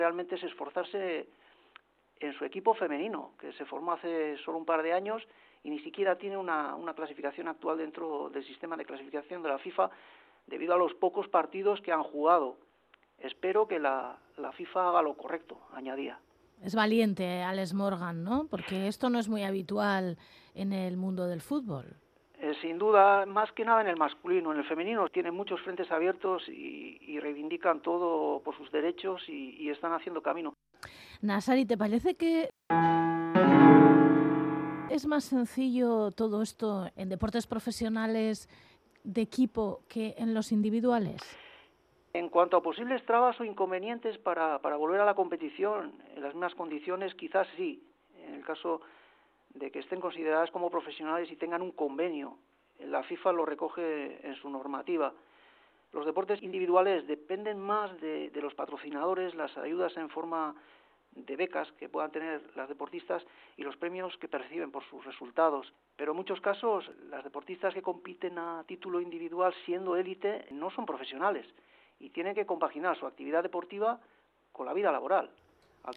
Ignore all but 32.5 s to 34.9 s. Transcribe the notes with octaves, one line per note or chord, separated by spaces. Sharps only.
E3
F#3
C#3
D#3
E3
A3